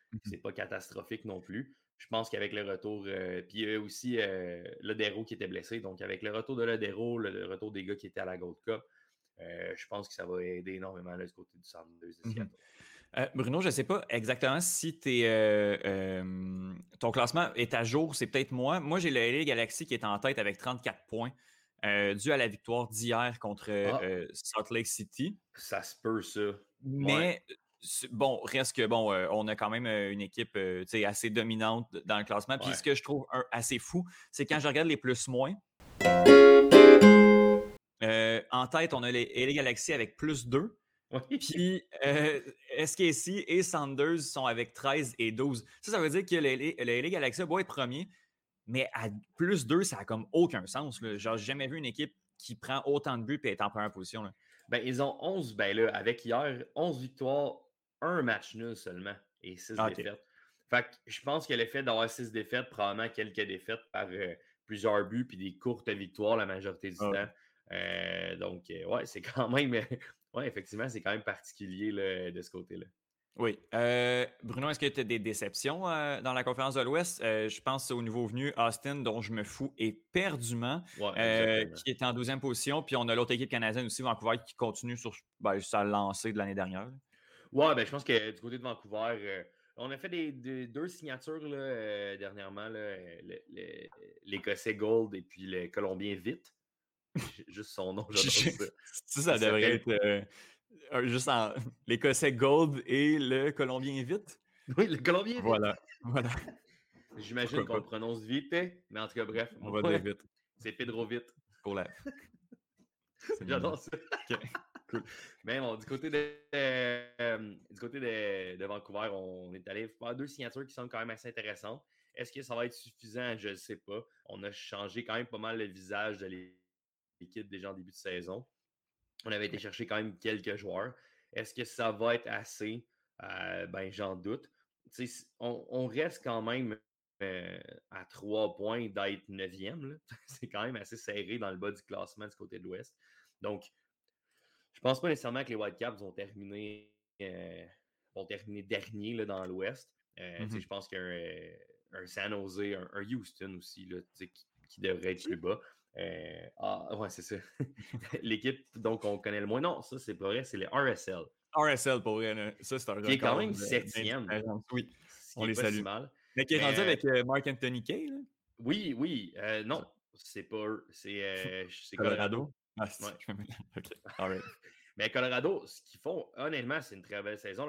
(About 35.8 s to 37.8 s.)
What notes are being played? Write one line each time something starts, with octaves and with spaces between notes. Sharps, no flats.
F2 E5
C#4 F4 G#4
C4 D4 E4 G4 G#4 C5
G#3 C5